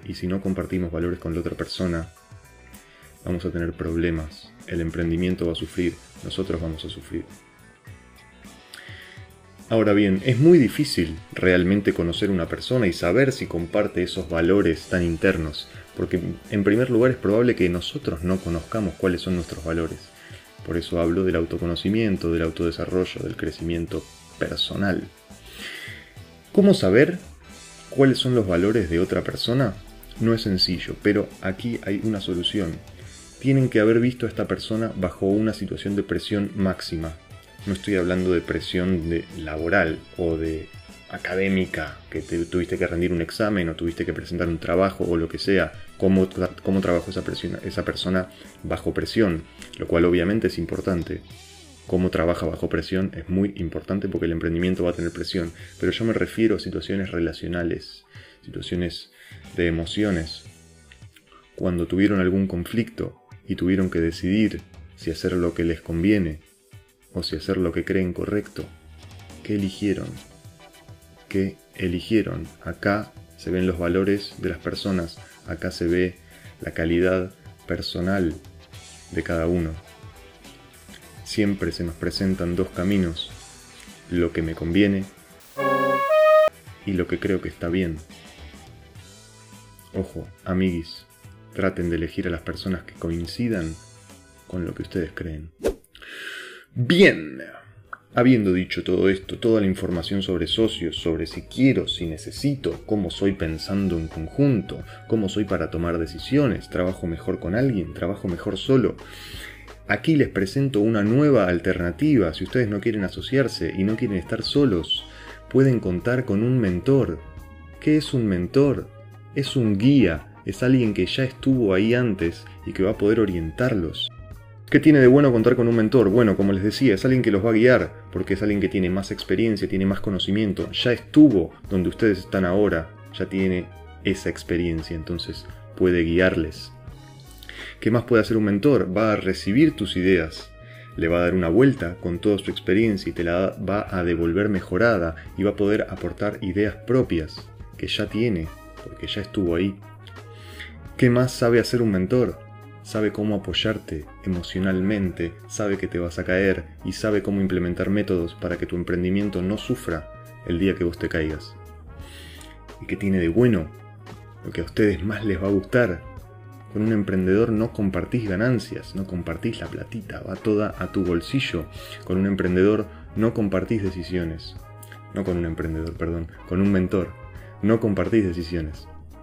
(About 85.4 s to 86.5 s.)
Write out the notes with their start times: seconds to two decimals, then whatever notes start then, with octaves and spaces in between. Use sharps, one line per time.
85.58 C#3 G3 C4 C#5
86.10 D#5